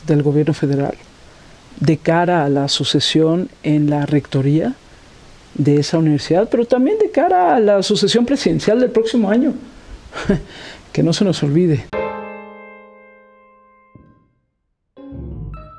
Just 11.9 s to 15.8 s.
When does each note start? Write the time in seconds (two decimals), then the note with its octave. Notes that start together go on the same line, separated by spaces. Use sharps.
11.93 G#3 A4 C5 D5
14.97 C#4 G4 C5
15.12 C#2 A#2 E3
15.32 G#1 G#2 D3
15.54 D#5 E6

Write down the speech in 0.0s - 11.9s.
del gobierno federal de cara a la sucesión en la rectoría de esa universidad, pero también de cara a la sucesión presidencial del próximo año. que no se nos olvide,